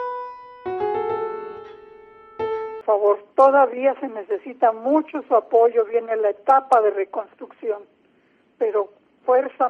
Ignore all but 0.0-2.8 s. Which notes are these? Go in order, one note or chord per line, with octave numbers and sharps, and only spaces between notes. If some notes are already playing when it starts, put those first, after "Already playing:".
Already playing: B4
F#4
G#4
A4
A4
A4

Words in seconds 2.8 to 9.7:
favor. Todavía se necesita mucho su apoyo. Viene la etapa de reconstrucción. Pero Fuerza